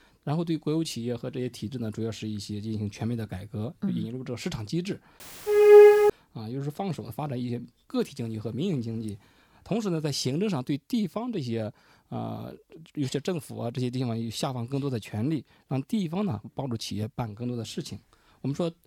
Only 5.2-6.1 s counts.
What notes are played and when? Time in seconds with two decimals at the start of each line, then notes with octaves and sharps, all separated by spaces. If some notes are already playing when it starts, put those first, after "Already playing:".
5.45 G#4